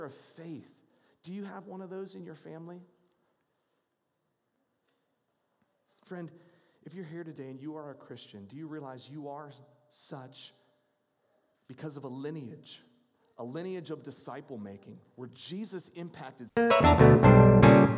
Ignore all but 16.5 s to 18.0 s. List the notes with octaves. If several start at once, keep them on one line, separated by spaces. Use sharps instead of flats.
A#3
B4 C#5 E5 A#5
E2 D4 E5 A5 A#5
D2 B2 A3 B3
B1 G2 G3 D4 C5
A#2 C#3 G3 G#4 A4 G#5